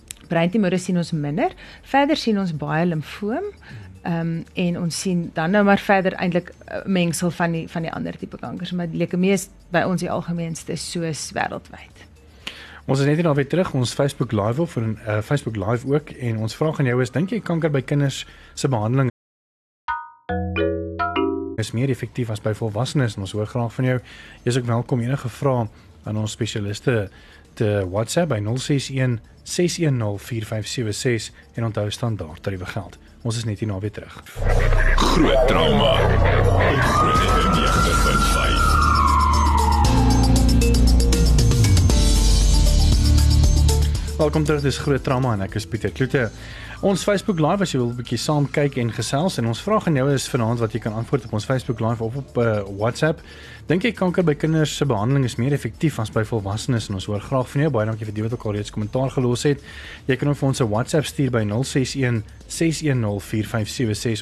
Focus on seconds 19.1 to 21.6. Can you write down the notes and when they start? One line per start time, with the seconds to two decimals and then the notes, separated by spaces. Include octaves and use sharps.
19.88 A#5 B5 D#6 F#6
20.29 F2 F#3 B4
20.56 E4 G#4 B4 C#5
20.99 F5 B5 E6 F6
21.16 C#4 E4 F#4 G4